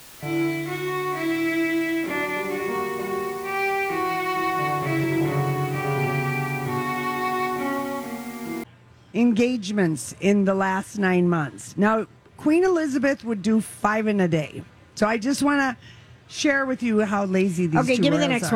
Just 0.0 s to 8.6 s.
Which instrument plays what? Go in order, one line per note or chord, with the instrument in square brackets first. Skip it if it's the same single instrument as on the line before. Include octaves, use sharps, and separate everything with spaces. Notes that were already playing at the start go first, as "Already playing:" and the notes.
[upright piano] D3 [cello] E4
[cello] F#4
E4
[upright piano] F#3 [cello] D4
[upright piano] G3
[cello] F#4
[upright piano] G3
A#3
[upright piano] G3 [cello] F#4
[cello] G4
[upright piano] E3 [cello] F#4
[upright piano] E3
D3
[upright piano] C#3 [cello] E4
[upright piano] F#3
E3
D3
[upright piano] C#3 [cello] F#4
[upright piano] D3 [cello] G4
[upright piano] C#3
B2
C#3
[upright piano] B2 [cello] F#4
[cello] C#4
A#3
[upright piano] E3